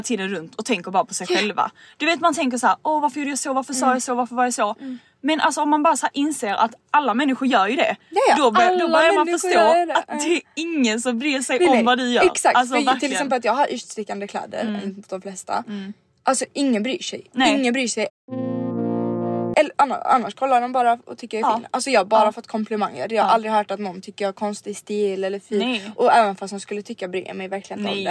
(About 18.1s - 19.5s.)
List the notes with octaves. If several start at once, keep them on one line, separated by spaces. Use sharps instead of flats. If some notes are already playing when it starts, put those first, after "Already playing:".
A#2 F3 C4
A#3 D4
A#3 D4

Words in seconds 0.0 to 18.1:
tiden runt och tänker bara på sig själva. Du vet man tänker så här, åh varför gjorde jag så, varför Mm. sa jag så, varför var jag så? Men alltså om man bara så inser att alla människor gör ju det. Ja, ja, då, bör, då börjar man förstå det. att det är ingen som bryr sig Nej, om nej. vad du gör. Exakt, alltså, för till exempel att jag har utstickande kläder, enligt de flesta. Alltså ingen bryr sig. Nej. Ingen bryr sig.